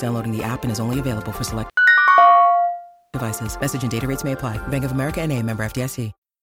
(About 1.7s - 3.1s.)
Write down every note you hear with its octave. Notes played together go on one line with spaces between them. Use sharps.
F#6
A#6
D6
C#6
F5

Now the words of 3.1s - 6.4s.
devices. Message and data rates may apply. Bank of America and a member FDIC.